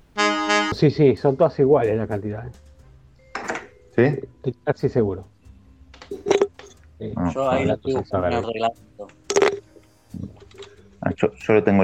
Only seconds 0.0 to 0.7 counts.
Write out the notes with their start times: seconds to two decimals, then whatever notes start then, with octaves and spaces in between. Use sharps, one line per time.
0.18 G#3 D#4
0.49 G#3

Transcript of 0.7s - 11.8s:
sí, sí, son todas iguales la cantidad. ¿eh? ¿Sí? Estoy casi seguro. Ah, yo ahí lo estoy buscando el reglamento. Ah, yo, yo, lo tengo